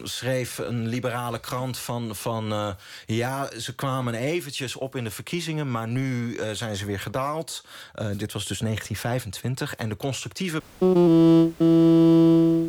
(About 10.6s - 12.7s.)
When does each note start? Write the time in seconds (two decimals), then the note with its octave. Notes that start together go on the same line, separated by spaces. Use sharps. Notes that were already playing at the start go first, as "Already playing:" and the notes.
10.82 F#3
10.95 F3
11.07 E3
11.61 E3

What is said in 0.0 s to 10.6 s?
schreef een liberale krant van... van uh, ja, ze kwamen eventjes op in de verkiezingen... maar nu uh, zijn ze weer gedaald. Dit was dus 1925. En de constructieve